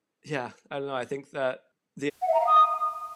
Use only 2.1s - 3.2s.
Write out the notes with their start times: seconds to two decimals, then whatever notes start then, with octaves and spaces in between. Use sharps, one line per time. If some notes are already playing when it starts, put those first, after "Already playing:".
2.22 F#5
2.28 E5
2.34 A#5
2.40 F5
2.46 D#6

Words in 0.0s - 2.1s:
yeah, I don't know. I think that the